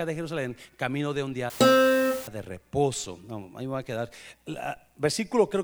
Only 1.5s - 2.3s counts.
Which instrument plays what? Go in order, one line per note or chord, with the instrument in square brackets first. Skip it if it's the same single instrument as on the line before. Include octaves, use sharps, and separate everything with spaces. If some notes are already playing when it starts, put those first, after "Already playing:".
[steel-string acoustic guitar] C4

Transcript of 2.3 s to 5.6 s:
de reposo. No, ahí me va a quedar. versículo, creo